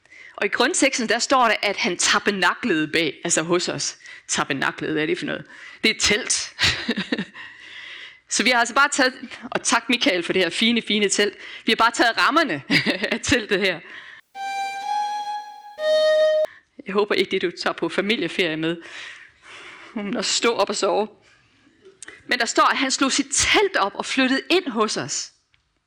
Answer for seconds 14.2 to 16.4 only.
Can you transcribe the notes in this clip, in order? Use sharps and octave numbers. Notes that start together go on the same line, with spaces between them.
G5
G#5
D#5